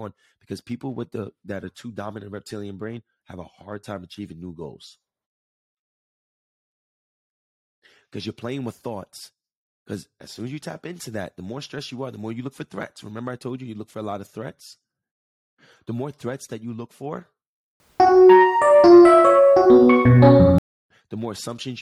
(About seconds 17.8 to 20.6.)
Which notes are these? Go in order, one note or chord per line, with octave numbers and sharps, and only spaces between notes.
F#4
A#5
D5
F4
E5
C#5
F#4
B3
C#6
B2
C#4
F2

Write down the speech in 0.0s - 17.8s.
on, because people with the, that are too dominant reptilian brain have a hard time achieving new goals. Because you're playing with thoughts. Because as soon as you tap into that, the more stressed you are, the more you look for threats. Remember, I told you you look for a lot of threats? The more threats that you look for,